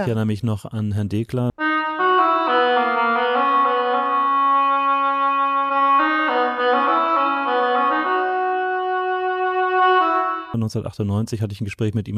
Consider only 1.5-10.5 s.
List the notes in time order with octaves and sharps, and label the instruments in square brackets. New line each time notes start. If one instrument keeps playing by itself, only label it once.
[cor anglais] D#4
F#4
E4
B3
A#3
A#3
B3
C#4
B3
C#4
C#4
D#4
B3
B3
C#4
E4
C#4
B3
B3
C#4
D#4
F#4
F#4
E4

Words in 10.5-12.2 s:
1998 hatte ich ein Gespräch mit ihm.